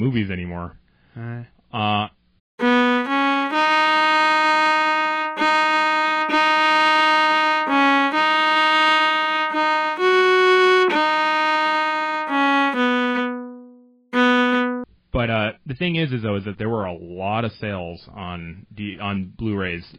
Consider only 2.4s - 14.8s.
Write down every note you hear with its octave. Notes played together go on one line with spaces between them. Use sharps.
B3
C#4
D#4
D#4
D#4
C#4
D#4
D#4
F#4
D#4
C#4
B3
B3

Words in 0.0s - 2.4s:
movies anymore. Uh, Uh,